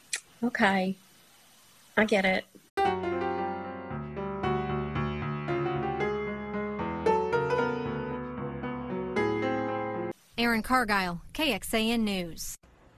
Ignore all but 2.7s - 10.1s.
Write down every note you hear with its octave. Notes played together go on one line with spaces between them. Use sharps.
G4
F#2 F#4
F4
C4
G4
G3 G4
C4
D2
G3
D2 F#4
D2
D2
D2
C#3 F4
F#4
D2
G4
G#3 G#4
G#3
G#3
E2
F#3 A4
C#3 A#4
B4
B3 A#4
D2
B3
C#2
B3
F#3
A2 G#4
C4
C4
F3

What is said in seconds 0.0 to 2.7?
okay, I get it.